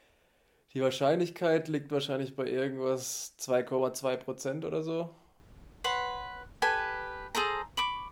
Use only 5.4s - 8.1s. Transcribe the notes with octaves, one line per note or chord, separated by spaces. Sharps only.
B4 C#5 F#5 C6
G4 A4 B4 G#5
G#4 A4 C5 A#5
B5 C#6 D6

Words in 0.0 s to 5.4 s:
Die Wahrscheinlichkeit liegt wahrscheinlich bei irgendwas 2,2 Prozent oder so.